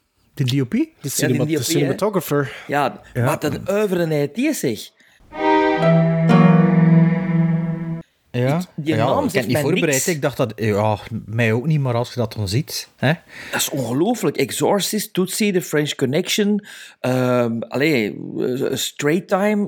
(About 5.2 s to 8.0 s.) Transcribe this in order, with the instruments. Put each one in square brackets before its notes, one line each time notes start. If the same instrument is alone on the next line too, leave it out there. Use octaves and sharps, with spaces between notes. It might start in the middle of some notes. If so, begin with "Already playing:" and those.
[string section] D#4 G4 B4
[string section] E3 [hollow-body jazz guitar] E5
[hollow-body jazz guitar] F#3 A#3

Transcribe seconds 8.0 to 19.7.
Ja, die ja, naam ik heb niet mij voorbereid. niks. Ik dacht dat... Ja, mij ook niet, maar als je dat dan ziet... Hè? Dat is ongelooflijk. Exorcist, Tootsie, The French Connection. ehm allee, eh, Straight Time.